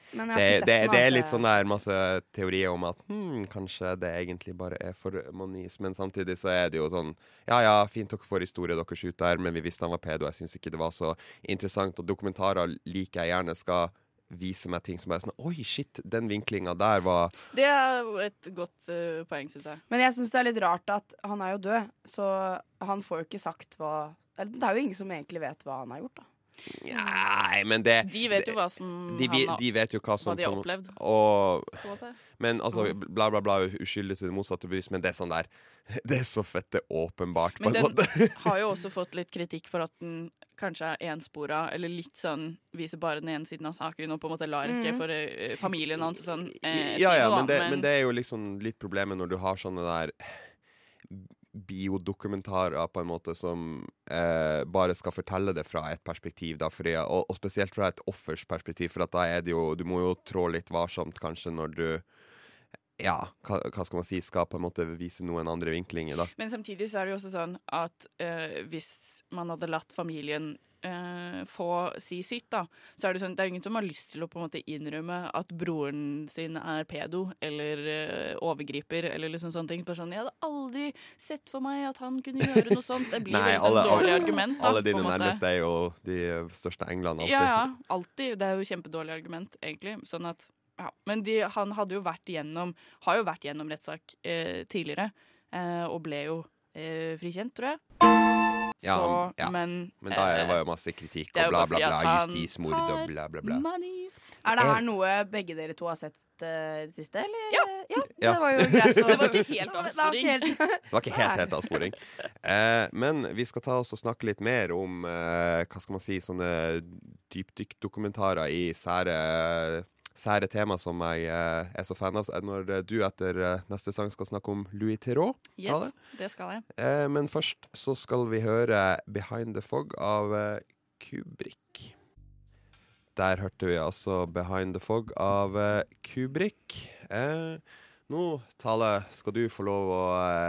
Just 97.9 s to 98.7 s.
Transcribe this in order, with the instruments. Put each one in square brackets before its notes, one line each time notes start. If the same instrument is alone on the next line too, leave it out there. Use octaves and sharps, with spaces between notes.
[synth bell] A3 E4 F5 [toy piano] A#4 C6 [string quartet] A5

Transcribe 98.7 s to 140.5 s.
Ja, Så, ja. men Men da er- eh, var jo masse kritikk og bla, bla, bla. han Justismord og bla, bla, bla. Manis. Er det Er- her noe begge dere to har sett uh, det siste, eller? Ja. ja. Ja. Det var jo greit. Det var ikke helt avsporing. Det var ikke helt helt avsporing. Eh, men vi skal ta oss og snakke litt mer om eh, hva skal man si, sånne dypdykkdokumentarer i sære, sære tema som jeg eh, er så fan av. Når eh, du etter eh, neste sang skal snakke om Louis Theroux. Yes, det skal jeg. Eh, men først så skal vi høre 'Behind the Fog' av eh, Kubrick. Der hørte vi altså 'Behind the Fog' av eh, Kubrick. Eh, nå, Tale, skal du få lov å